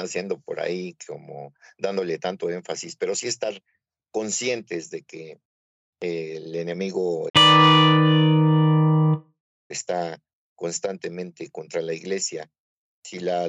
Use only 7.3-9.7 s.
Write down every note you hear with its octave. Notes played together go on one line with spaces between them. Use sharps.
D#3 B4 D5